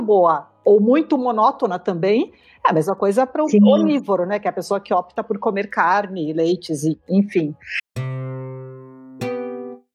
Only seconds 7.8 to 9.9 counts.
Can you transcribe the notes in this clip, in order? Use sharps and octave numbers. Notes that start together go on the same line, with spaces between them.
C3
B3 G4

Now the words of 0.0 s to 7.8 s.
boa ou muito monótona também. É a mesma coisa para o onívoro, né? Que é a pessoa que opta por comer carne, leites, e, enfim.